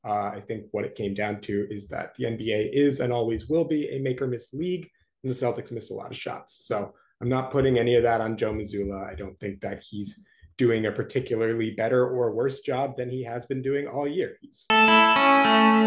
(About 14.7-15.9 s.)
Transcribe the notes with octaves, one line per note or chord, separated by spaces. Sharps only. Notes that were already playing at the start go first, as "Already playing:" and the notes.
Already playing: A3 A4
E4
C#4
A3